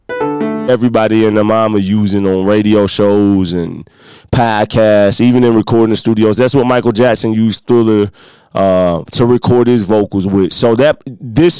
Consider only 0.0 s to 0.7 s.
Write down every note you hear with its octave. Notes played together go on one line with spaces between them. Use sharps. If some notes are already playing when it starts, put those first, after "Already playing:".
B4
D3 A4
A3